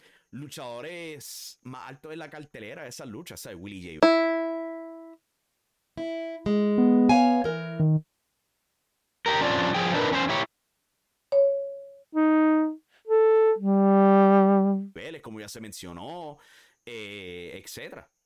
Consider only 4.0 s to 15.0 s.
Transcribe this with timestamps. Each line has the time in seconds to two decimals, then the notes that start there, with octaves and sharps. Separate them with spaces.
4.03 E4
5.97 E4
6.46 G#3
6.78 B3
7.09 C#5 F5 G#5
7.44 E3 A#4
7.80 D#3
9.26 G4 A#4
9.41 F2 C#4 D4 F4 D5
9.75 F3 G#4 G5
9.92 D#3 G3 D4 E4 A#4 B4
10.11 E2 C#4 D#4 C5
10.29 E4 G4 C#5
11.32 C#5
12.13 D#4
13.08 A4
13.59 G3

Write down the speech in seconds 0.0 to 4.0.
luchadores más altos en la cartelera de esas luchas, ¿sabes? Willie J.